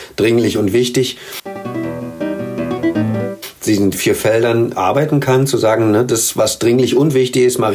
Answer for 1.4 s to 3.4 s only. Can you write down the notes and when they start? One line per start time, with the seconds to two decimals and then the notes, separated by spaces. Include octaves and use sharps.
1.45 G3 G4
1.56 G4
1.65 B2 F#4
1.74 E4
1.83 E2
2.01 E2
2.20 G3 D#4
2.39 B2
2.58 E2 E4
2.71 F#4
2.77 E2
2.83 E4
2.95 A2 D#4
3.08 C4
3.14 G3
3.20 B3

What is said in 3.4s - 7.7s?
diesen vier Feldern arbeiten kann, zu sagen, ne, das, was dringlich und wichtig ist, mache